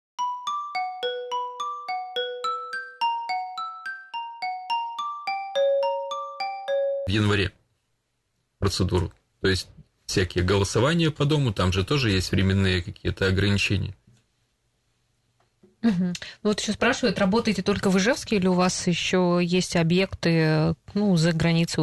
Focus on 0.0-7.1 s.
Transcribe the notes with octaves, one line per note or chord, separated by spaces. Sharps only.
B5
D6
F#5
B4
B5
D6
F#5
B4
E6
G6
A#5
F#5
E6
G6
A#5
F#5
A#5
D6
G5
C#5
A#5
D6
G5
C#5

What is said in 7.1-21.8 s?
январе процедуру. То есть всякие голосования по дому, там же тоже есть временные какие-то ограничения. Угу. Вот еще спрашивают, работаете только в Ижевске или у вас еще есть объекты ну, за границей